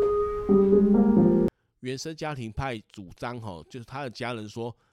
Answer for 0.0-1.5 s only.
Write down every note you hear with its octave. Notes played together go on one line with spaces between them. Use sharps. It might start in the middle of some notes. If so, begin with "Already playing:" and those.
Already playing: G#4
G3
G#3
A#3
F3
A#4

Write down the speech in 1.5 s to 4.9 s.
原生家庭派主张，吼，就是他的家人说